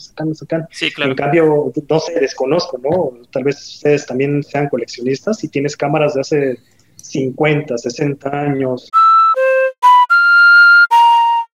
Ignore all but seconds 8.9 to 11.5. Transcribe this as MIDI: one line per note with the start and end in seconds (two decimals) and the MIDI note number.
8.94 9.35 88
9.36 9.67 72
9.83 10.04 83
10.10 10.84 89
10.91 11.40 82